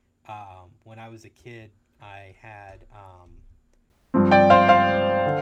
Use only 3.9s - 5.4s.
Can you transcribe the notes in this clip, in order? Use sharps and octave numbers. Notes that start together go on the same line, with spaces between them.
G2 F3 C4
D5 G5
C5 F5
C5 F5
D3